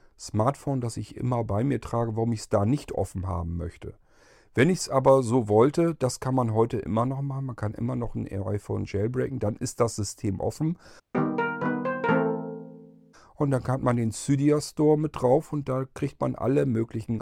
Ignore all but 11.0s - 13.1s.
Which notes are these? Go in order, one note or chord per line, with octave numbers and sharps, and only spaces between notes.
D#3 G3 B3 G4
A#4
D#3 G3 B3 B4
C5
A#4
E3 A3 C4 A4